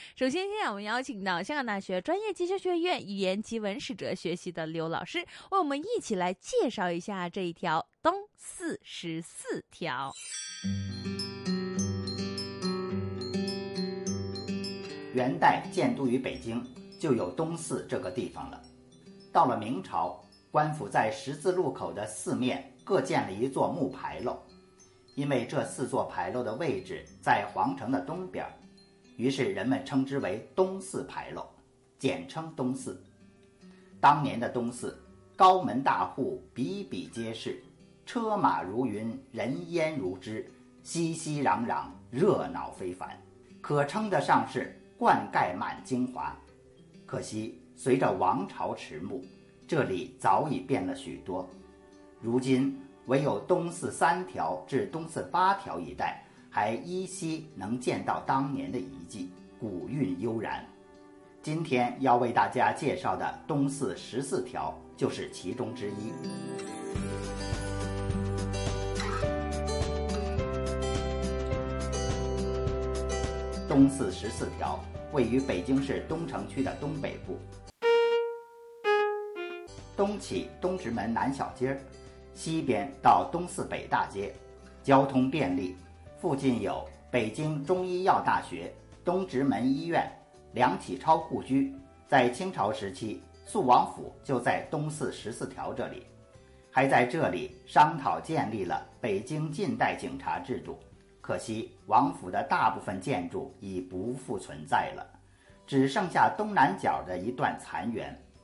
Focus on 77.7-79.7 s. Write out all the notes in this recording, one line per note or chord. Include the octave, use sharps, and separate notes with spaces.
A#4
G#4
F4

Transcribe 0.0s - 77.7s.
首先，现在我们邀请到香港大学专业技修学院语言及文史哲学系的刘老师，为我们一起来介绍一下这一条东四十四条。元代建都于北京，就有东四这个地方了。到了明朝。官府在十字路口的四面各建了一座木牌楼，因为这四座牌楼的位置在皇城的东边，于是人们称之为东四牌楼，简称东四。当年的东四，高门大户比比皆是，车马如云，人烟如织，熙熙攘攘，热闹非凡，可称得上是冠盖满京华。可惜随着王朝迟暮。这里早已变了许多，如今唯有东四三条至东四八条一带还依稀能见到当年的遗迹，古韵悠然。今天要为大家介绍的东四十四条就是其中之一。东四十四条位于北京市东城区的东北部。